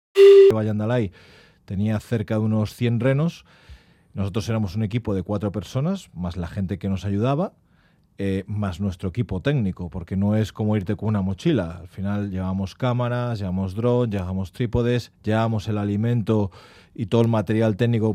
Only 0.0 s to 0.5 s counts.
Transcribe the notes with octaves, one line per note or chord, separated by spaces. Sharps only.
G4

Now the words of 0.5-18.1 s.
Vallandalay tenía cerca de unos 100 renos. Nosotros éramos un equipo de cuatro personas, más la gente que nos ayudaba, eh, más nuestro equipo técnico, porque no es como irte con una mochila. Al final llevamos cámaras, llevamos drones, llevamos trípodes, llevamos el alimento y todo el material técnico